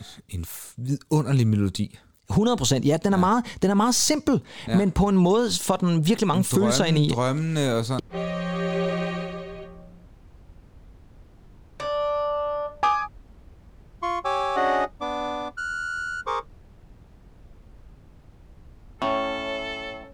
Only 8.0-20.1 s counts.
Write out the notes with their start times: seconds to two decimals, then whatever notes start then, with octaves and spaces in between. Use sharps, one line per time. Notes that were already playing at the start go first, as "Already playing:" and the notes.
8.13 F3 G4 C#5 D#5
11.80 D4
12.83 G#5 D6 D#6
14.03 F4 C6 C#6
14.25 G4 C#5 G#5 D6 E6
14.56 C#4 D4 F#4 G#4 D#5 F#5
15.01 B3 D4 D6
15.57 F6 F#6
16.27 G#4 A#4 C5 C#6 D6
19.02 A2 C#4 A4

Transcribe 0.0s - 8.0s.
en vidunderlig melodi. 100 procent. Ja, den er, ja. Meget, den er meget simpel, ja. men på en måde får den virkelig mange følelser ind i. Drømmende og sådan.